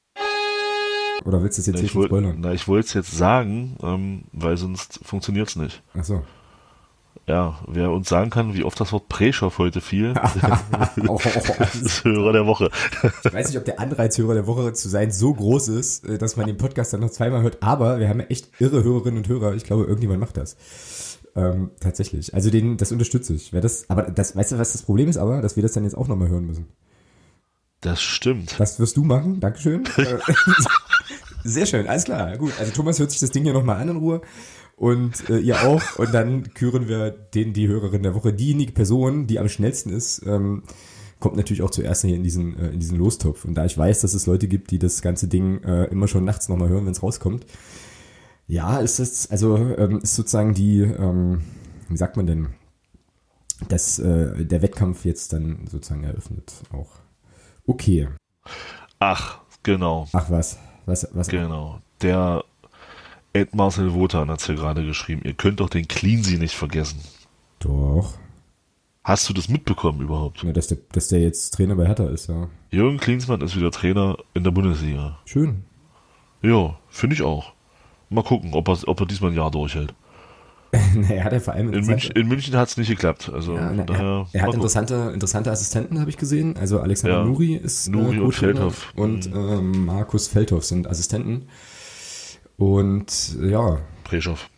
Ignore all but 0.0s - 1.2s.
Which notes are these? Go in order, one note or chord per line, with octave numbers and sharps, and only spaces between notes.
G#4 G#5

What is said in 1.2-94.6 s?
Oder willst du das jetzt Na, hier ich schon spoilern? na, ich wollte es jetzt sagen, ähm, weil sonst funktioniert's nicht. Ach so. Ja, wer uns sagen kann, wie oft das Wort Preschow heute fiel, Oh, ist Hörer der Woche. Ich weiß nicht, ob der Anreizhörer der Woche zu sein so groß ist, äh, dass man den Podcast dann noch zweimal hört, aber wir haben ja echt irre Hörerinnen und Hörer. Ich glaube, irgendjemand macht das. Ähm, tatsächlich. Also den, das unterstütze ich. Wer das, aber das, weißt du, was das Problem ist aber, dass wir das dann jetzt auch nochmal hören müssen. Das stimmt. Was wirst du machen? Dankeschön. Sehr schön, alles klar. Gut, also Thomas hört sich das Ding hier nochmal an in Ruhe. Und äh, ihr auch. Und dann küren wir den, die Hörerin der Woche. Diejenige Person, die am schnellsten ist, ähm, kommt natürlich auch zuerst hier in diesen, äh, in diesen Lostopf. Und da ich weiß, dass es Leute gibt, die das ganze Ding äh, immer schon nachts nochmal hören, wenn es rauskommt. Ja, ist das, also ähm, ist sozusagen die, ähm, wie sagt man denn, dass äh, der Wettkampf jetzt dann sozusagen eröffnet auch. Okay. Ach, genau, Ach was, was, was? genau. Der Ed Marcel Wotan hat's hier gerade geschrieben. Ihr könnt doch den Cleansy nicht vergessen. Doch. Hast du das mitbekommen überhaupt? Ja, dass, der, dass der jetzt Trainer bei Hertha ist, ja. Jürgen Klinsmann ist wieder Trainer in der Bundesliga. Schön. Ja, finde ich auch. Mal gucken, ob er, ob er diesmal ein Jahr durchhält. naja, hat er vor allem In München, in München hat's nicht geklappt. Also ja, na, daher, er, er hat interessante, interessante Assistenten, habe ich gesehen. Also Alexander Ja. Nuri ist Nuri und Co-Trainer Feldhoff. Und ähm, Markus Feldhoff sind Assistenten. Und ja, Preschow.